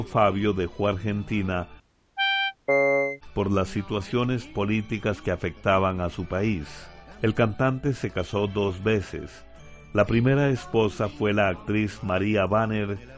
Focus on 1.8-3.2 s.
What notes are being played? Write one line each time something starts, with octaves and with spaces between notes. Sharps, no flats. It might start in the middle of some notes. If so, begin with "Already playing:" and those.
G5
C#3 C7